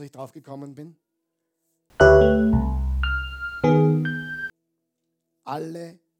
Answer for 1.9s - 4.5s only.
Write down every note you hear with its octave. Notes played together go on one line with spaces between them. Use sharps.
D2 G4 B4 C#5 E5 F#6
A3
C2
F6
D#3 B3 G#4
G6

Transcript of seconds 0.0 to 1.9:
was ich drauf gekommen bin?